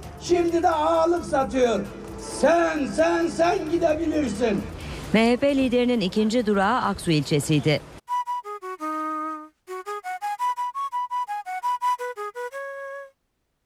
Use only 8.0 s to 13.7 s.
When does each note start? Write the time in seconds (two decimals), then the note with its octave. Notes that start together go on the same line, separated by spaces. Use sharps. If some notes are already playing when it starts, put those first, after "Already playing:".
8.09 B5
8.26 B5
8.44 G#4
8.62 F#4
8.79 D#4
9.68 F#4
9.86 G#4
10.04 F#5
10.21 G#5
10.39 B5
10.57 B5
10.74 C#6
10.92 B5
11.10 B5
11.28 G#5
11.46 F#5
11.63 B5
11.81 B5
11.99 B4
12.16 G#4
12.35 B4
12.52 C#5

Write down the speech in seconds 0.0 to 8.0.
şimdi de ağalık satıyor. Sen, sen, sen gidebilirsin. MHP liderinin ikinci durağı Aksu ilçesiydi.